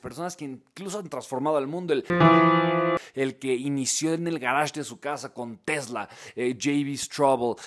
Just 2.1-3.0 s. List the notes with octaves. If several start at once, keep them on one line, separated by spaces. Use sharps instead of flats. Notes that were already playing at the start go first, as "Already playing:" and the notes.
Already playing: F3
E3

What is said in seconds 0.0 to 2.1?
personas que incluso han transformado al mundo